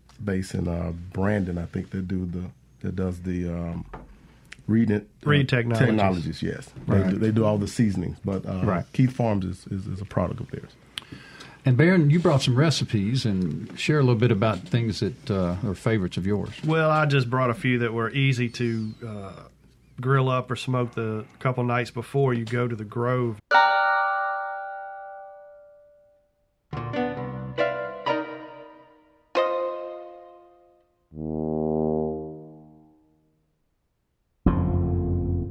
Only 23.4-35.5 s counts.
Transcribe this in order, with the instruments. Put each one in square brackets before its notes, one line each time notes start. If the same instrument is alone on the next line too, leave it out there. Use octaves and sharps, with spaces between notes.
[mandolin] D5 A#5 [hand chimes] G5 F6 F#6
[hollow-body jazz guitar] D2 A#2
B3 D4
C2
B4 C5 D5 E5 F5
D#4 A#4 D5 D#5 A#5 B5
[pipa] F4 C5 D#5
[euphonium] D#2
[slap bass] F#1 F2 A2 F3